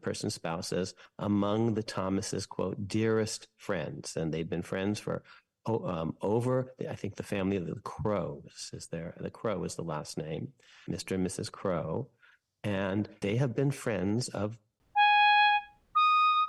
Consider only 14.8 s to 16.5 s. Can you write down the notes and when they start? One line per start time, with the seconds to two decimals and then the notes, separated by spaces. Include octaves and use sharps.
14.96 G#5
15.95 D#6